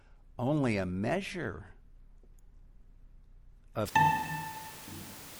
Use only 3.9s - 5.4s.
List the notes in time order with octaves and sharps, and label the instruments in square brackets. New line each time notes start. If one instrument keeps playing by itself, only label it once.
[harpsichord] A5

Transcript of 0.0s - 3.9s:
only a measure of